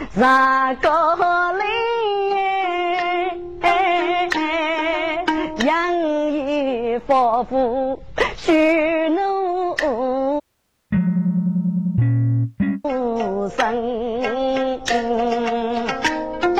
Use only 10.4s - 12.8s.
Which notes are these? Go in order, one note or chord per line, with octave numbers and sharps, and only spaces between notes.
F3 F#3 G#3
A#2 C#4
G3 G#3 C#4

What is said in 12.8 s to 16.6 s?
生，